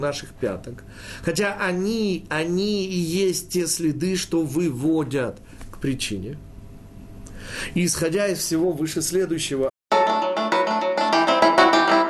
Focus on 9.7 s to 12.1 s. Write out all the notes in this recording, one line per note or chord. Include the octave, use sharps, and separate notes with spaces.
F#3 A4
A3 D4
F#3
A3 D4
F#3 B4
A3 D4
F#3
A3 D4
E3 G4
G3 C4 E4
E3 E4
G3 C4 E4 F#4
E3 G4
G3 C4 E4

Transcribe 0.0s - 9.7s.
наших пяток. Хотя они, они и есть те следы, что выводят к причине. И исходя из всего выше следующего,